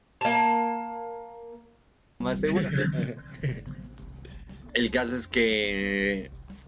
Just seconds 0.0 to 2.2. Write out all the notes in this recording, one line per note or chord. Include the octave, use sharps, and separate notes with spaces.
A#3 A5